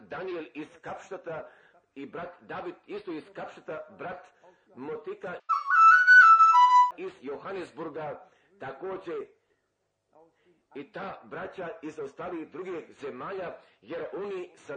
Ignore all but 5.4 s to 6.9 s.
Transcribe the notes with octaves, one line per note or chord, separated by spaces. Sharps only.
E6
C#6
F#6
E6
F#6
F#6
E6
E6
B5
B5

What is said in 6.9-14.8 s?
iz Johannesburga, također i ta braća iz ostalih drugih zemalja, jer oni sa